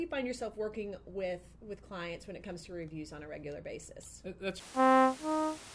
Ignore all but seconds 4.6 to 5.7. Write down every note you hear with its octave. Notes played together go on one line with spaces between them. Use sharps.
C4
D#4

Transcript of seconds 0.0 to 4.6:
you find yourself working with with clients when it comes to reviews on a regular basis? That's